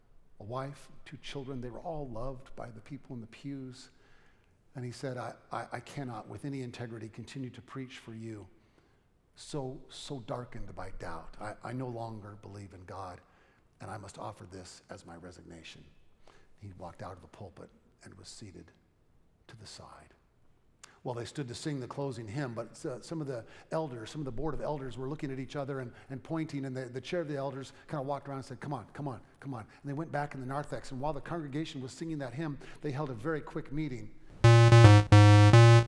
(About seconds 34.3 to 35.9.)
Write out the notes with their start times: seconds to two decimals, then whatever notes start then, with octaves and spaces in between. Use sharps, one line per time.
34.44 A#2
34.72 A#2
34.84 G#2
35.12 G#2
35.53 A#2